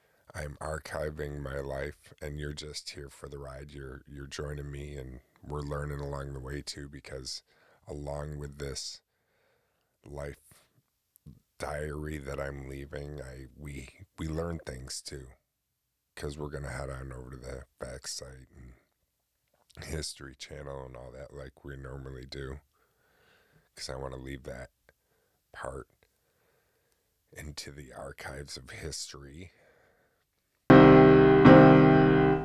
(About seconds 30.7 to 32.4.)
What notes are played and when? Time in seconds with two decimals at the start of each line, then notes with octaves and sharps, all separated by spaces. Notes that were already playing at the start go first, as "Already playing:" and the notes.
Already playing: C2 C3 D#3 C4
31.45 C2 C3 D#3 C4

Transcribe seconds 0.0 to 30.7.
I'm archiving my life and you're just here for the ride. You're you're joining me and we're learning along the way too because along with this life diary that I'm leaving, I we we learn things too. Cuz we're to head on over to the fact site and history channel and all that like we normally do cuz I want to leave that part into the archives of history.